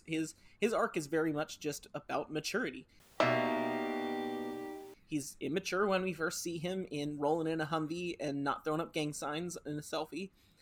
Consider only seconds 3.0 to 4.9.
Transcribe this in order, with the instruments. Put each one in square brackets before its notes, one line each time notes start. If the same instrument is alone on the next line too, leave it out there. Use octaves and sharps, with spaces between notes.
[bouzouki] B2 A#3 [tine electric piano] D#4 D5 [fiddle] G4 [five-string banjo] E5